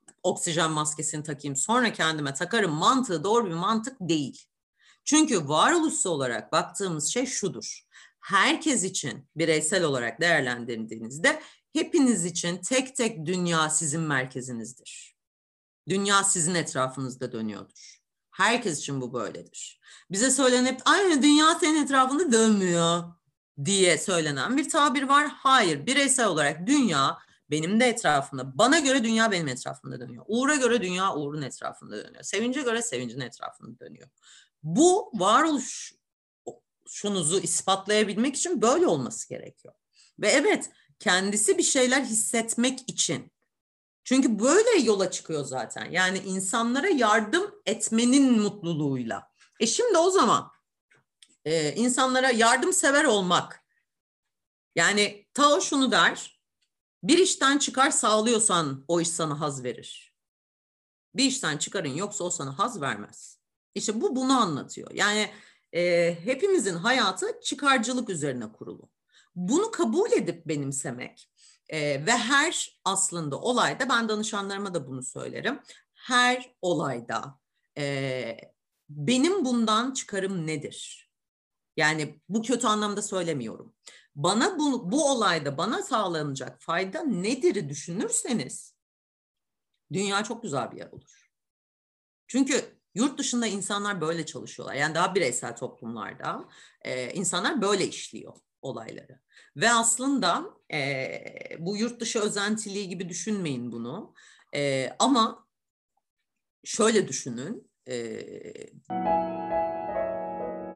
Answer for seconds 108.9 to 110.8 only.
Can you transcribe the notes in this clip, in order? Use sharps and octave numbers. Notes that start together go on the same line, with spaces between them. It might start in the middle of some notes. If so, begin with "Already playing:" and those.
Already playing: A#2 F#3 B3 E4 F#5
E5 G#5
E5 G#5
D#5
C#5 E5
B4 D#5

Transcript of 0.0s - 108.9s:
oksijen maskesini takayım sonra kendime takarım mantığı doğru bir mantık değil. Çünkü varoluşsal olarak baktığımız şey şudur. Herkes için bireysel olarak değerlendirdiğinizde hepiniz için tek tek dünya sizin merkezinizdir. Dünya sizin etrafınızda dönüyordur. Herkes için bu böyledir. Bize söylenen hep aynı dünya senin etrafında dönmüyor diye söylenen bir tabir var. Hayır, bireysel olarak dünya benim de etrafımda. Bana göre dünya benim etrafımda dönüyor. Uğur'a göre dünya Uğur'un etrafında dönüyor. Sevince göre sevincin etrafında dönüyor. Bu varoluş şunuzu ispatlayabilmek için böyle olması gerekiyor. Ve evet kendisi bir şeyler hissetmek için. Çünkü böyle yola çıkıyor zaten. Yani insanlara yardım etmenin mutluluğuyla. E şimdi o zaman e, insanlara yardımsever olmak. Yani Tao şunu der. Bir işten çıkar sağlıyorsan o iş sana haz verir. Bir işten çıkarın yoksa o sana haz vermez. İşte bu bunu anlatıyor. Yani e, hepimizin hayatı çıkarcılık üzerine kurulu. Bunu kabul edip benimsemek e, ve her aslında olayda ben danışanlarıma da bunu söylerim. Her olayda e, benim bundan çıkarım nedir? Yani bu kötü anlamda söylemiyorum. Bana bu, bu olayda bana sağlanacak fayda nedir düşünürseniz dünya çok güzel bir yer olur. Çünkü yurt dışında insanlar böyle çalışıyorlar. Yani daha bireysel toplumlarda e, insanlar böyle işliyor olayları. Ve aslında e, bu yurt dışı özentiliği gibi düşünmeyin bunu. E, ama şöyle düşünün, e,